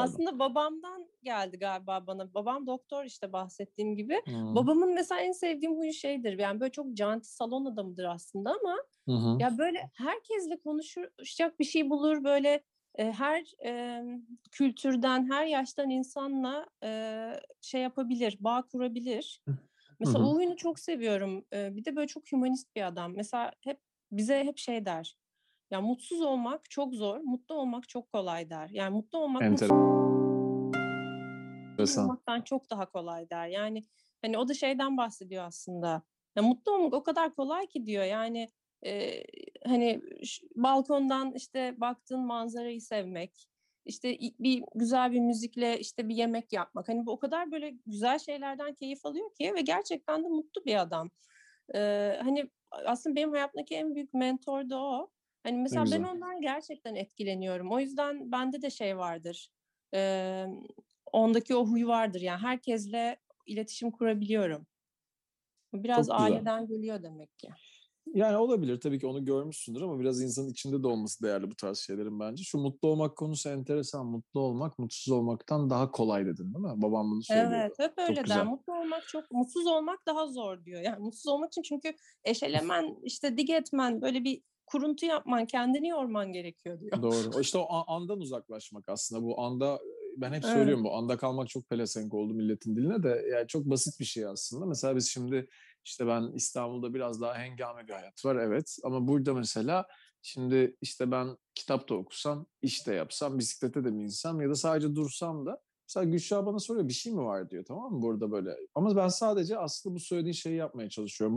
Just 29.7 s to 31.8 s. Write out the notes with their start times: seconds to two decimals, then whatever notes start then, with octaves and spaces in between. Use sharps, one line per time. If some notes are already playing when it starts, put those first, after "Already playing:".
Already playing: C3 G3 D4 D#5
30.73 F5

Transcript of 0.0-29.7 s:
Aslında babamdan geldi galiba bana. Babam doktor işte bahsettiğim gibi. Hmm. Babamın mesela en sevdiğim huyu şeydir. Yani böyle çok canti salon adamıdır aslında ama hmm. ya böyle herkesle konuşacak bir şey bulur. Böyle e, her e, kültürden, her yaştan insanla e, şey yapabilir, bağ kurabilir. Mesela hmm. o huyunu çok seviyorum. E, bir de böyle çok humanist bir adam. Mesela hep bize hep şey der ya mutsuz olmak çok zor, mutlu olmak çok kolay der. Yani mutlu olmak Enteresan.